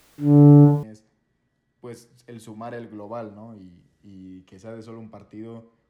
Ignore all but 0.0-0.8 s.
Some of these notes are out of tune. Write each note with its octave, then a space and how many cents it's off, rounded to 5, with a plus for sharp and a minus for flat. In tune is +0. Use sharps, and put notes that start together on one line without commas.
D3 -20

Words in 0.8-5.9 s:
es pues el sumar el global, ¿no? Y, y que sea de solo un partido